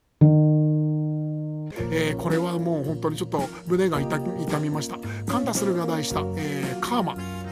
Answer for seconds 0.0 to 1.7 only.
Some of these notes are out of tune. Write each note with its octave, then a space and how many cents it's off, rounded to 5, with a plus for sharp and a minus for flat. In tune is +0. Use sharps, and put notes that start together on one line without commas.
D#3 -30